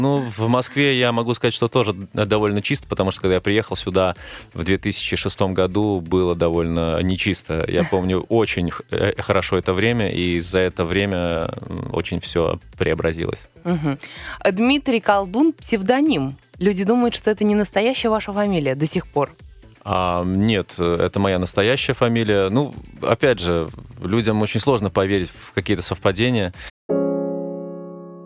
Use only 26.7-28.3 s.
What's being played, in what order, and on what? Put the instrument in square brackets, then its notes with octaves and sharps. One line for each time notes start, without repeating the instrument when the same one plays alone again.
[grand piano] F3 G#3 C#4 G#4 C#5